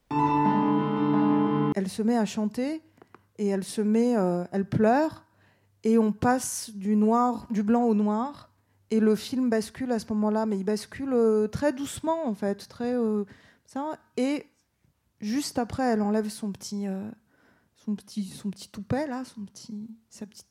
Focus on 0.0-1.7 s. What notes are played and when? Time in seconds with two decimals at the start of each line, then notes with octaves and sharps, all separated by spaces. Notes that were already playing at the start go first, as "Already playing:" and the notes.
0.11 D3 A5
0.19 B5
0.27 D4 A5
0.45 G#3
0.63 D3
0.79 D3
0.96 D4
1.13 G#3
1.30 D3
1.47 D3